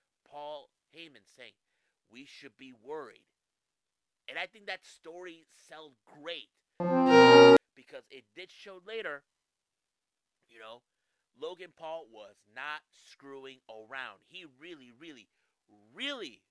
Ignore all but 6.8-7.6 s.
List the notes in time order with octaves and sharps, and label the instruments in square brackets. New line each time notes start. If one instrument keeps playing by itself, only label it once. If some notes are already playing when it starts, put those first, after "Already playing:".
Already playing: [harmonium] F3
C4
[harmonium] B2 [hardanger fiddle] A#4
[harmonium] C#4